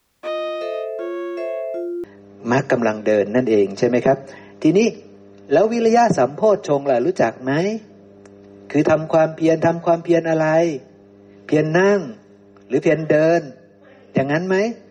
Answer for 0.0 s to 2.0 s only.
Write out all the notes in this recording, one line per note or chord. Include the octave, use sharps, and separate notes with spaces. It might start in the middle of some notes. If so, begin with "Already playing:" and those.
F4 D#5
A4 C5 E5
F4 C#5
A4 C5 E5
F4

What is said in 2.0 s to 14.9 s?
มรรคกำลังเดินนั่นเองใช่ไหมครับทีนี้แล้ววิริยะสัมโพชงล่ะรู้จักไหมคือทำความเพียรทำความเพียรอะไรเพียรนนั่งหรือเพียรเดินอย่างนั้นไหม